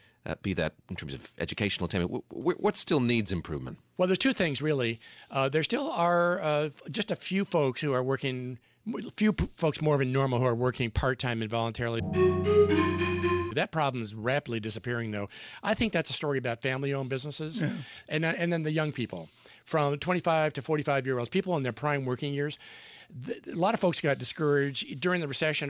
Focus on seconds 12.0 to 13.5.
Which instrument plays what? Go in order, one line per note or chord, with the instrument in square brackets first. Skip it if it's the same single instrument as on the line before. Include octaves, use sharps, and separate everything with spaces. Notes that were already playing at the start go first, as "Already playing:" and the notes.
Already playing: [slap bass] F#2 D#3 G#3
[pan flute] F#4
G#4
D#4
F4
F4
F4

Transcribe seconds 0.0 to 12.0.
uh, be that in terms of educational attainment? What still needs improvement? Well, there's two things really. Uh, there still are uh, just a few folks who are working. Few p- folks more than normal who are working part time and voluntarily.